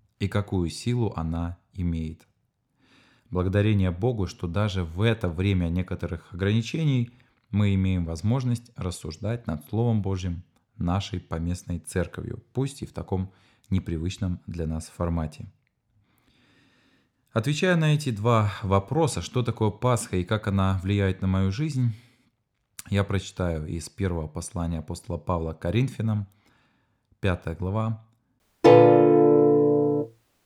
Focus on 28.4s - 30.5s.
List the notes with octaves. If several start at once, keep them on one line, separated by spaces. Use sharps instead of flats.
A#2 D3 F4 A4 B4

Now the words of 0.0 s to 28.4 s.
и какую силу она имеет. Благодарение Богу, что даже в это время некоторых ограничений мы имеем возможность рассуждать над Словом Божьим нашей поместной церковью, пусть и в таком непривычном для нас формате. Отвечая на эти два вопроса, что такое Пасха и как она влияет на мою жизнь, я прочитаю из первого послания апостола Павла к Коринфянам, 5 глава,